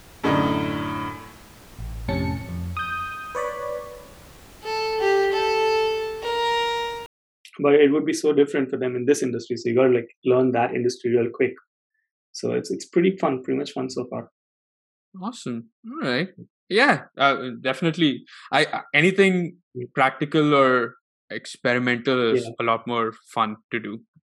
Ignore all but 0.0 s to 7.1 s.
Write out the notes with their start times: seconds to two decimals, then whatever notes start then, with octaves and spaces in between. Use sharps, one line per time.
0.24 F#2 A2 D3 D#4
1.79 A1
2.08 F2 A2 C3 C#4 A5 C#7
2.49 F2
2.77 D#6 G6
3.35 B4 C#5 D5 B5
4.63 A4
5.00 G4
5.32 A4
6.23 A#4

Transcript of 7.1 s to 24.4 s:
but it would be so different for them in this industry so you got to like learn that industry real quick so it's it's pretty fun pretty much fun so far Awesome. All right. Yeah, uh, definitely. I uh, anything practical or experimental is Yeah. a lot more fun to do,